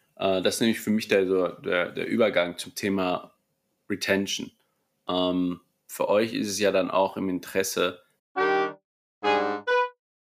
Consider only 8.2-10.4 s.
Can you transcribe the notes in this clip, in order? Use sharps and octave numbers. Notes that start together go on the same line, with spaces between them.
D#3 G3 D4 G4
G#2 G3 D4 G#4
B4